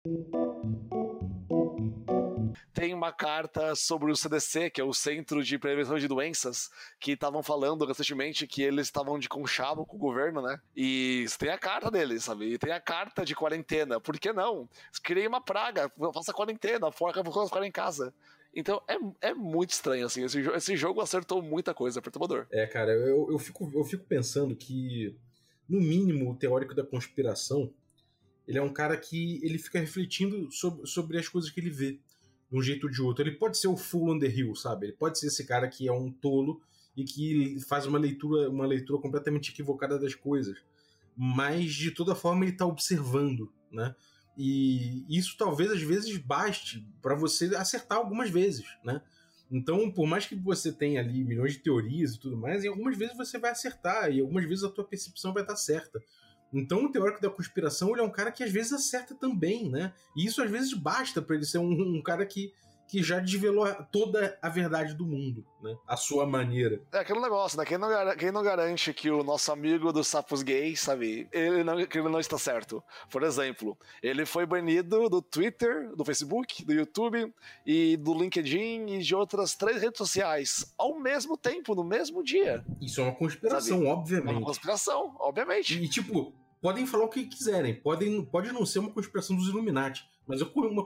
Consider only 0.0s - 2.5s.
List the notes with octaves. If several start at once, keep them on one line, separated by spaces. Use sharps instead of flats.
E3
B3 E4 D5
A2
A3 F#4
F#2
E3 B3 E4
A2
F#3 B3 F#4 D5
A2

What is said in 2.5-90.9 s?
Tem uma carta sobre o CDC, que é o Centro de Prevenção de Doenças, que estavam falando recentemente que eles estavam de conchavo com o governo, né? E tem a carta deles, sabe? E tem a carta de quarentena. Por que não? Criei uma praga, faça quarentena, forca vou ficar em casa. Então é, é muito estranho, assim. Esse, esse jogo acertou muita coisa, perturbador. É, cara, eu, eu, fico, eu fico pensando que, no mínimo, o teórico da conspiração ele é um cara que ele fica refletindo sobre, sobre as coisas que ele vê de um jeito ou de outro. Ele pode ser o full on the hill, sabe? Ele pode ser esse cara que é um tolo e que faz uma leitura, uma leitura completamente equivocada das coisas. Mas de toda forma ele está observando, né? E isso talvez às vezes baste para você acertar algumas vezes, né? Então, por mais que você tenha ali milhões de teorias e tudo mais, algumas vezes você vai acertar e algumas vezes a tua percepção vai estar certa. Então, o teórico da conspiração ele é um cara que às vezes acerta também, né? E isso às vezes basta para ele ser um, um, cara que, que já desvelou toda a verdade do mundo, né? A sua maneira. É aquele negócio, né? Quem não, quem não garante que o nosso amigo dos sapos gays, sabe, ele não, que ele não está certo. Por exemplo, ele foi banido do Twitter, do Facebook, do YouTube e do LinkedIn e de outras três redes sociais ao mesmo tempo, no mesmo dia. Isso é uma conspiração, sabe? obviamente. É uma conspiração, obviamente. E, tipo, podem falar o que quiserem, podem, pode não ser uma conspiração dos Illuminati, mas uma